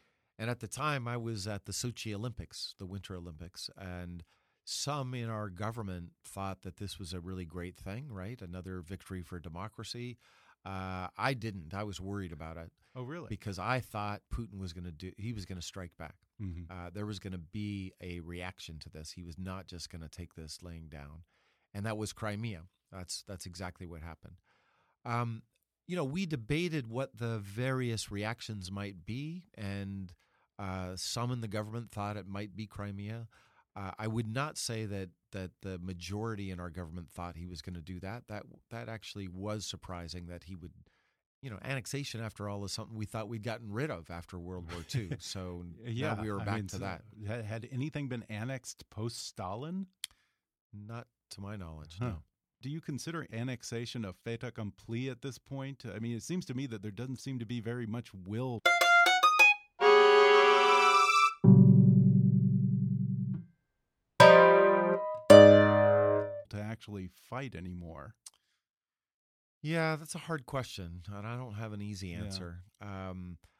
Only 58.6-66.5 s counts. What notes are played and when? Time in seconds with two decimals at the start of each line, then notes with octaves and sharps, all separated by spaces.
58.66 F5
58.81 F5
59.06 F#5
59.23 D#6
59.39 G#5
59.82 G4 G#4 C#5 F#5 B5
60.26 D6 E6
61.44 A#2 C#3 F#3 G3
64.20 F3 G3 D#5 A#5 B5
65.30 G#2 D5 D#5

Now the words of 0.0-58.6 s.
And at the time, I was at the Sochi Olympics, the Winter Olympics, and some in our government thought that this was a really great thing, right? Another victory for democracy. Uh, I didn't. I was worried about it Oh, really? because I thought Putin was going to do. He was going to strike back hmm uh, there was going to be a reaction to this. He was not just going to take this laying down, and that was Crimea. That's that's exactly what happened. Um, you know, we debated what the various reactions might be, and uh, some in the government thought it might be Crimea. Uh, I would not say that that the majority in our government thought he was going to do that. That that actually was surprising that he would. You know, annexation after all is something we thought we'd gotten rid of after World War II. So Yeah, now we were I back mean, to that. Had, had anything been annexed post Stalin? Not to my knowledge, Huh. no. Do you consider annexation a fait accompli at this point? I mean, it seems to me that there doesn't seem to be very much will